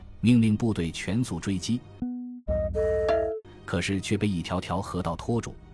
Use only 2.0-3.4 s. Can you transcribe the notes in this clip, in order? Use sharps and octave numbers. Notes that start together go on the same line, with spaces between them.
B3
B1 E2 G2 D#5
A4 D#5
E4 F5